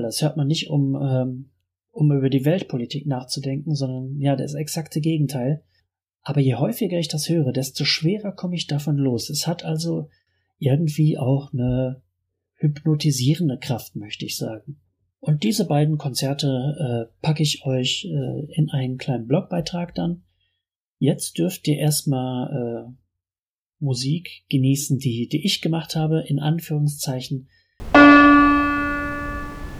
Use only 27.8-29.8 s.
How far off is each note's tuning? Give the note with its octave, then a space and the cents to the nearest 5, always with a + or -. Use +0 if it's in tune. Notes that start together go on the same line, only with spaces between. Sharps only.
D4 -30